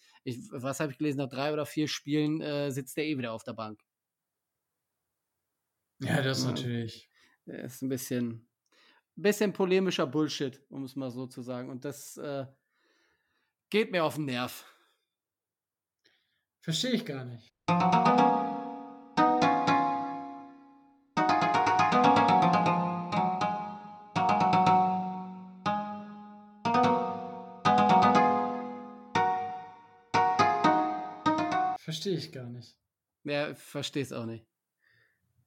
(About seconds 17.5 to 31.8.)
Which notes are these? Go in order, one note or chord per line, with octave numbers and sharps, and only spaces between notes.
F3
F#3
F#3 A#3
G#3 B3
A#3 C#4
B3 D#4
C#4 F4
C#4 F4
D#4 F#4
F4 G#4
F4 G#4
F#4 A#4
F#4 A#4
F4 G#4
G#3 B3
A#3 C#4
A#3 C#4
F#3
F3
G#3
F3
F#3 G#3
G#3
F#3 A#3
G#3
F#3
F#3
F#3
G#3
A#3
B3
F#3 A#3
G#3 B3
G#3
F#3 A#3
G#3 B3
F4 G#4
F#4 A#4
F#4 A#4
F4 G#4
D#4 F#4
D#4
F4
F#4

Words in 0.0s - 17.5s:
ich, was habe ich gelesen, nach drei oder vier Spielen äh, sitzt er eh wieder auf der Bank. Ja, das ist natürlich. Das ist ein bisschen, bisschen polemischer Bullshit, um es mal so zu sagen. Und das äh, geht mir auf den Nerv. Verstehe ich gar nicht.